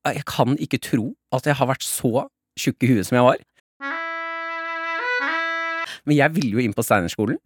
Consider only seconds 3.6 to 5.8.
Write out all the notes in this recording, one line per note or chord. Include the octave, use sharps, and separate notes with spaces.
C#4
E4
B4
C#4
E4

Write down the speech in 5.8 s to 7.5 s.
Men jeg ville jo inn på Steinerskolen.